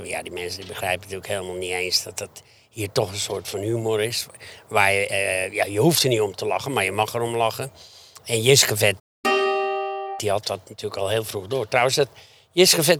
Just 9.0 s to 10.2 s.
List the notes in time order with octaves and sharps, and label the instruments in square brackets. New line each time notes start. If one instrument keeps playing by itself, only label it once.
[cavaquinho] G4 D#5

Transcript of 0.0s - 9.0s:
Ja, die mensen die begrijpen natuurlijk helemaal niet eens dat dat hier toch een soort van humor is. Waar je, eh, ja, je hoeft er niet om te lachen, maar je mag erom lachen. En Jiskevet